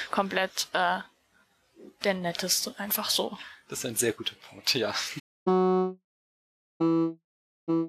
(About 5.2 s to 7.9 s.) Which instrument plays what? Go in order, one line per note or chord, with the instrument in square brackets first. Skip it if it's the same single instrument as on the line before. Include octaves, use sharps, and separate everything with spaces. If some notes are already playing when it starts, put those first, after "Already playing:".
[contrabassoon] F#3
E3
E3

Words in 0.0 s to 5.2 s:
komplett äh, der netteste, einfach so. Das ist ein sehr guter Punkt, ja.